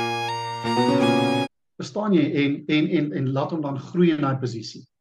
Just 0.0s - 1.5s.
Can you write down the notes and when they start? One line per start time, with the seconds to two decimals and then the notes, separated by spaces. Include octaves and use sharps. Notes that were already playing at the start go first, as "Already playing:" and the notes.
Already playing: A#2 A#3 G#5
0.29 A#5
0.64 A#2 A#3 A#5
0.76 B2 B3
0.88 C#3 C#4
1.00 A#2 A#3 G#5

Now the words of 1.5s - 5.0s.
verstaan jy en en en en laat hom dan groei in daai posisie.